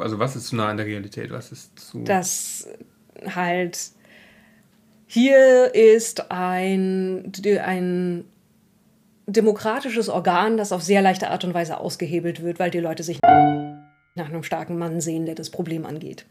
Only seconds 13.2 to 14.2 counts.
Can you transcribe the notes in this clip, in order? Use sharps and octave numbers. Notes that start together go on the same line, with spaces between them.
F5
D3 F#5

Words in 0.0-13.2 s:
Also was ist zu nah an der Realität? Was ist zu... Dass halt hier ist ein, ein demokratisches Organ, das auf sehr leichte Art und Weise ausgehebelt wird, weil die Leute sich